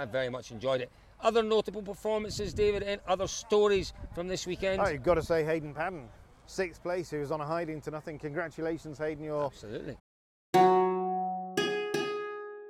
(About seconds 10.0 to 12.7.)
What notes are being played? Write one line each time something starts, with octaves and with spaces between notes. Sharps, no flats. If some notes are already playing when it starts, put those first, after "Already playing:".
F#3
G#4
G#4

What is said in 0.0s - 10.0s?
I've very much enjoyed it. Other notable performances, David, and other stories from this weekend? Oh, you've got to say Hayden Paddon, sixth place, He was on a hiding to nothing. Congratulations, Hayden, you're Absolutely.